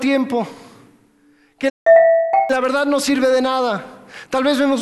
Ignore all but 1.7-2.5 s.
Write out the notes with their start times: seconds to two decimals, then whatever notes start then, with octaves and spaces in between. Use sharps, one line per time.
1.86 E5
1.96 F5
2.33 G5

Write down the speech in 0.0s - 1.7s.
tiempo, que